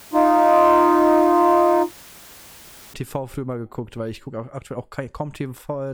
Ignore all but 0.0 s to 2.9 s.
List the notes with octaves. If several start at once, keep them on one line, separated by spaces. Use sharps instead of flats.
D#4 F4